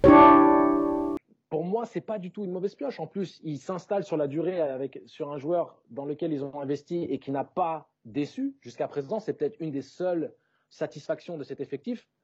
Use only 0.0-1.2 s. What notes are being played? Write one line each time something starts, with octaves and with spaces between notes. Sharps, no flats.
D4 E4 G4 C#5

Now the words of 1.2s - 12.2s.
pour moi c'est pas du tout une mauvaise pioche. En plus, il s'installe sur la durée avec sur un joueur dans lequel ils ont investi et qui n'a pas déçu jusqu'à présent. C'est peut-être une des seules satisfactions de cet effectif.